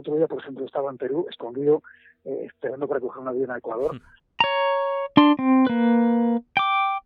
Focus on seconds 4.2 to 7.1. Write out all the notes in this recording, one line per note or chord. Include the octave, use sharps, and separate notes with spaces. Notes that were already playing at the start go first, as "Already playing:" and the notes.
C#5 A#5
D4 C6
C4
A#3 B4
G5 D6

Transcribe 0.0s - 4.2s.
otro día, por ejemplo, estaba en Perú, escondido, eh, esperando para coger un avión a Ecuador,